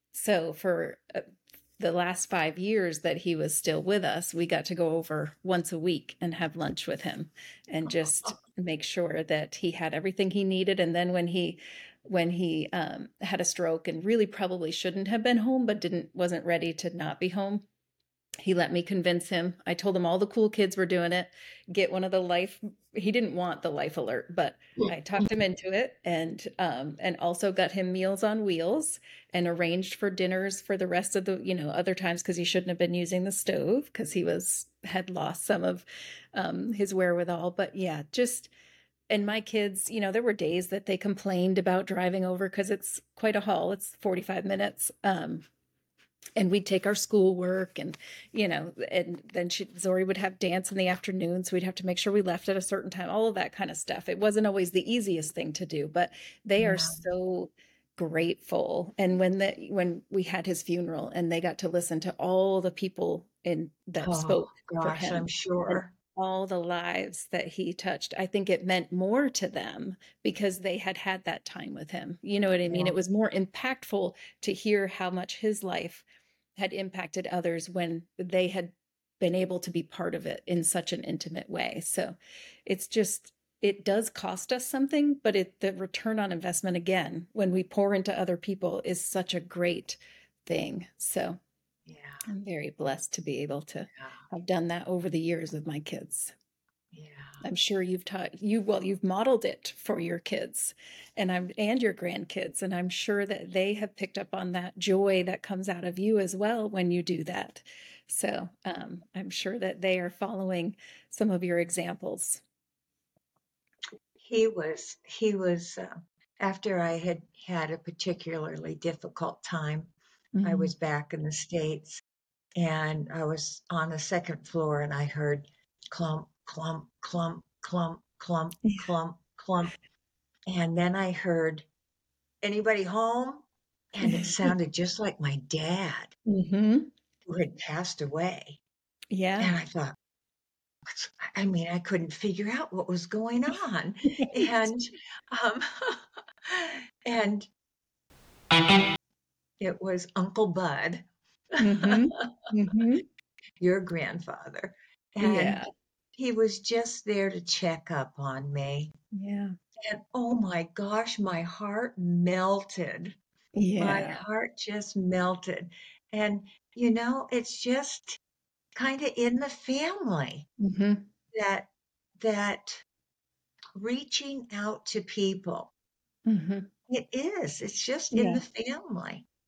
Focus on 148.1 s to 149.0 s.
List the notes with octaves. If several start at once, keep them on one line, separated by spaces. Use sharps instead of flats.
E3
G3